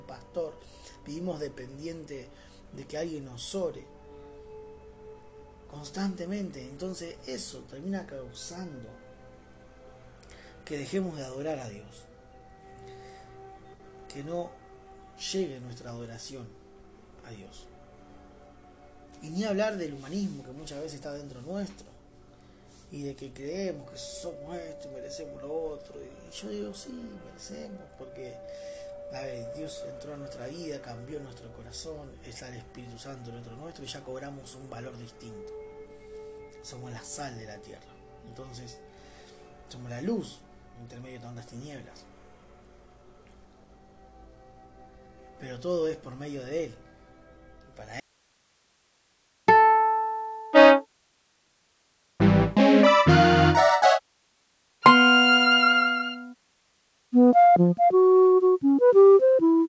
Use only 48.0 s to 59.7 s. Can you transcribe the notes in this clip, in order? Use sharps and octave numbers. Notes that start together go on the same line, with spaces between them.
A4
C#4 D#4
G#1 E3 G3
G#3 C4 C#4
D5 B5 D6 E6
F2 D#3 F4 F5 F#6
D5 E5 F#5 A#5
C#5 D#5 E5 F#5 G#5
B3 F5 C6 F6
B3
F5
F3
F5
F#4
F#4
C#4
B4
G4
C5
E4